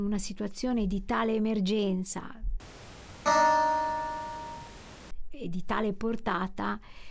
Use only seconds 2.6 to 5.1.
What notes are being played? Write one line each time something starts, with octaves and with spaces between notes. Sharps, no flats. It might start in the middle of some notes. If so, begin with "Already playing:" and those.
D4 D#4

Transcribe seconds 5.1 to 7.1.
e di tale portata